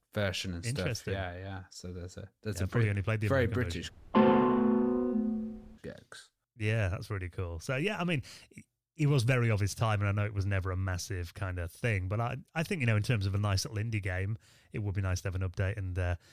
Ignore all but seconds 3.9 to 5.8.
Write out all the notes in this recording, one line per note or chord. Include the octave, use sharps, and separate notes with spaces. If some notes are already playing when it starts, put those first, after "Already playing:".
A3 B3 F#4 C5 A5 C6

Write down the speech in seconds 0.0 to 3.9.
version and stuff. Yeah, yeah. So there's a there's Yeah, a I probably Brit- only played the very American British